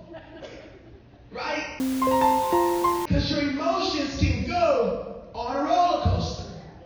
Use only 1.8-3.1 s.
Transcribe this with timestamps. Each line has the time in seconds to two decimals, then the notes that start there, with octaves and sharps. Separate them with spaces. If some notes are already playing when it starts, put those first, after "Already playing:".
Already playing: C4
2.02 C6
2.07 C5 A#5
2.21 A5
2.52 F4 A#5
2.84 C6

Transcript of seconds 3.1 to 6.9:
Because your emotions can go on a roller coaster.